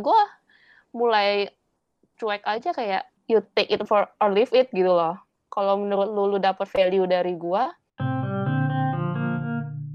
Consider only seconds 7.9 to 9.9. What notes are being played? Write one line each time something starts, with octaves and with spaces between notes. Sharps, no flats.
A2 C3 C4
G3
A#2 D3 C4
C4
F3
A#3